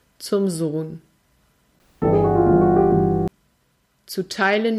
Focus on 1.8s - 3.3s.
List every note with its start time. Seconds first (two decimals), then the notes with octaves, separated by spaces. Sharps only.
2.02 G1 G2 E3 G3 A4
2.13 G#4
2.24 F#4
2.35 F4
2.46 G1 G2 E3 G3 F4
2.61 F#4
2.76 G4
2.91 G1 G2 E3 G3 G4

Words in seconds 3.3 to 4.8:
Zu Teilen